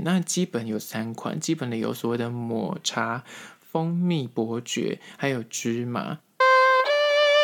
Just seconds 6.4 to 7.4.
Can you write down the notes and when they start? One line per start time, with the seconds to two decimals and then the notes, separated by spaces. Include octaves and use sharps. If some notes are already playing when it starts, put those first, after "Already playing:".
Already playing: C5
6.86 D5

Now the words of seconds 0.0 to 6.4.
那基本有三款，基本的有所谓的抹茶、蜂蜜、伯爵，还有芝麻。